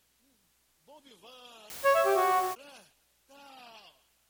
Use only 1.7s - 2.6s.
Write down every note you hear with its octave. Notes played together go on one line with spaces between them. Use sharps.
C#5
E5
G4
F#4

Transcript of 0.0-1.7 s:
um bom vivan,